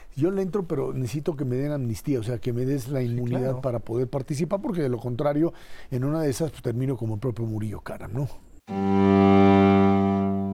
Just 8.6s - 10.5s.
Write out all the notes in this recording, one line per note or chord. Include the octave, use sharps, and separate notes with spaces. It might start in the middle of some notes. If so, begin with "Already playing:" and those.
G2 G3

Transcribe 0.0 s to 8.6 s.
yo le entro, pero necesito que me den amnistía, o sea, que me des la inmunidad para poder participar, porque de lo contrario, en una de esas pues, termino como el propio Murillo Caram, ¿no?